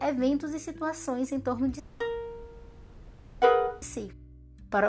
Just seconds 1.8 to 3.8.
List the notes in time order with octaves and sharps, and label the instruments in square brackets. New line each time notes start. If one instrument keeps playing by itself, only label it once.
[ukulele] A#4
G#4 A#4 B4 F#5